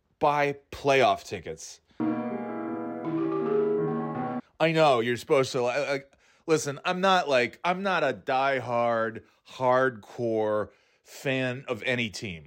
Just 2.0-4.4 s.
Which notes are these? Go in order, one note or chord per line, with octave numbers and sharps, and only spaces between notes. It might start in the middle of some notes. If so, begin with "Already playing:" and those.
Already playing: B2 A#3 D#4
B3
G#3
E4
B2
B3
D#3 E4
G4
C#4
G4
A#3 G#4
E4
D#3
A#3
C#4
B2 B3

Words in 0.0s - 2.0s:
buy playoff tickets.